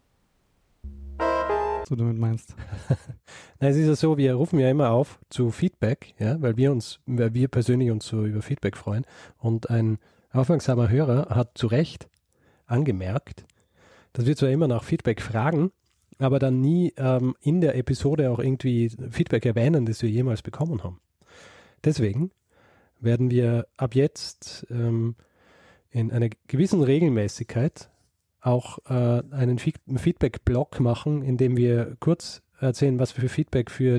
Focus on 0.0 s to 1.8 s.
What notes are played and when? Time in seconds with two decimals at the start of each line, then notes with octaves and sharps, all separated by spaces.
0.84 C#2
1.20 E4 A#4 C5 D#5 E5
1.50 G#4 A5